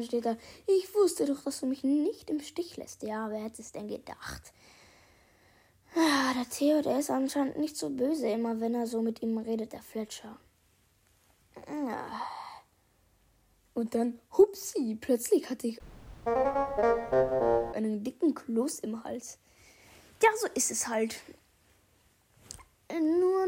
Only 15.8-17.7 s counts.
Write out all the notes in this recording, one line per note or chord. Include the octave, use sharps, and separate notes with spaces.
A#3
C4
C#4
C#4
G#3
A#3
C3
C3
A#2